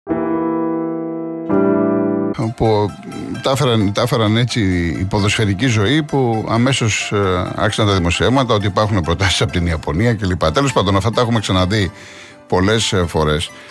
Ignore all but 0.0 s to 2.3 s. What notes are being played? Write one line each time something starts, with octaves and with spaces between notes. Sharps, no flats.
E3 A#3 E4 G4
A2 E3 G3 D4 G4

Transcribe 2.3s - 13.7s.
που τα έφεραν, τα έφεραν έτσι η ποδοσφαιρική ζωή που αμέσως ε, άρχισαν τα δημοσιεύματα ότι υπάρχουν προτάσεις από την Ιαπωνία κλπ. Τέλος πάντων αυτά τα έχουμε ξαναδεί πολλές ε, φορές.